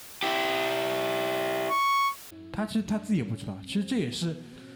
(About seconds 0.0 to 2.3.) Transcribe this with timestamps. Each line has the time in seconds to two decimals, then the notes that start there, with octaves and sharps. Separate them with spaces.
0.23 E4 G4
1.71 C#6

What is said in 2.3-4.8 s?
他其实他自己也不知道，其实这也是